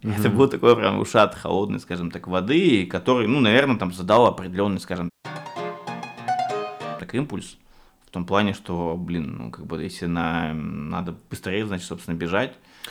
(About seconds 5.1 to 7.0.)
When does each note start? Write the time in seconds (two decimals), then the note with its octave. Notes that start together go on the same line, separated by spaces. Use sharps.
5.25 D#3 F#3 D4 F5
5.36 G#5
5.46 A#5
5.56 F3 G#3 D4 F4
5.87 F3 A#3 D4 G#5
6.03 G#5
6.18 A#2 F3
6.28 F#5
6.39 F5
6.49 D3 G#3 D#4 D#5
6.80 D#3 A#3 D4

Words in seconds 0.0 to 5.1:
Это Мгм. был такой прям ушат холодной, скажем так, воды, который, ну, наверное, там задал определенный, скажем